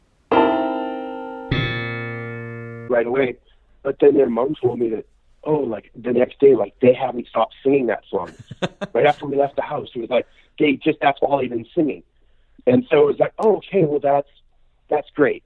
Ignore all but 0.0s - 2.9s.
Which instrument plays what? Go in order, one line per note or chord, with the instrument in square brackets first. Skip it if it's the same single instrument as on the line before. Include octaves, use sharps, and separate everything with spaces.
[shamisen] D#3 E4 [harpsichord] C4 [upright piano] A#4 A5
[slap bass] A#2